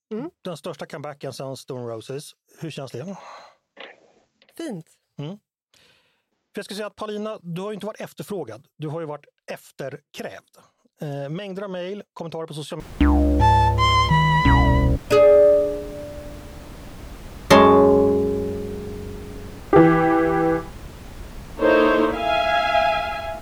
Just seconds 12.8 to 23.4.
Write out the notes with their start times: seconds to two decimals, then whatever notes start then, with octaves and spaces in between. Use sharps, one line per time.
13.01 C#2 D4
13.40 G#2 A5
13.79 C6
14.10 D#3 B5
14.45 D#1 C2 B2 C#4
15.10 D4 G#4
17.50 F#2 G#3 C#5 A5 C6
19.73 E3 G4
21.60 A#3 D#4 E4 A4 C5 C#5
22.14 E5 F5 G#5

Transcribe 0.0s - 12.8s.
Mm. Den största comebacken sedan Stone Roses. Hur känns det? Fint. jag ska säga att Paulina, du har ju inte varit efterfrågad. Du har ju varit efterkrävd. Eh, mängder av mejl, kommentarer på